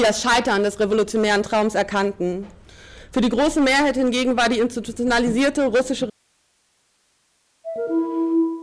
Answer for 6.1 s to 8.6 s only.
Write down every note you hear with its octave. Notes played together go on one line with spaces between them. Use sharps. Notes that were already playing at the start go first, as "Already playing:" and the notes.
E5
A#4
E4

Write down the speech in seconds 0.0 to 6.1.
das Scheitern des revolutionären Traums erkannten. Für die große Mehrheit hingegen war die institutionalisierte russische